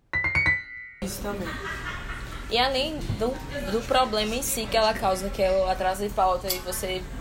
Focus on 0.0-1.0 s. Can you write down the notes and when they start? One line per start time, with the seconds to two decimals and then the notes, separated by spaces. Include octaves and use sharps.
0.13 B6
0.24 C7
0.35 C#7
0.46 B6